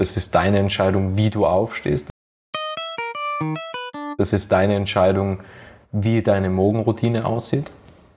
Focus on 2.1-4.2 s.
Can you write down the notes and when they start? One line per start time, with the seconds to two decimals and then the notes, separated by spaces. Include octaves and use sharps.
2.55 D#5
2.77 E5
2.98 A#4
3.15 D5
3.41 D#3
3.56 E5
3.74 B4
3.94 D4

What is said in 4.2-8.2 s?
Es ist deine Entscheidung, wie deine Morgenroutine aussieht.